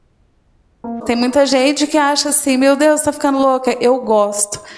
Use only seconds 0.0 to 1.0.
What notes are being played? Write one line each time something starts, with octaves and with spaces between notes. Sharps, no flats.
A#3